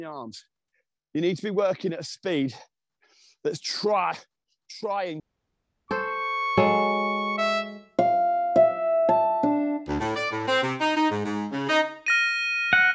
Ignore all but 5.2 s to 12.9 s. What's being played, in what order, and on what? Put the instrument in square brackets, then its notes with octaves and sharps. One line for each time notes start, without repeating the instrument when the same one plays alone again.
[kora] A4 C5 [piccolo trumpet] C#6
[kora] F#3 G#3 A4
[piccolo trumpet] E5
[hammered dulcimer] F5
E5
A5
D4
[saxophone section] D2
A2
D5
A2
C4
C3
D#4
D#4
G#2
G#2
C#3
D#4
[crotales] F6 A#6 D#7
[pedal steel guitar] F#5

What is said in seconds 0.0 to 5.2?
arms. You need to be working at a speed that's try, trying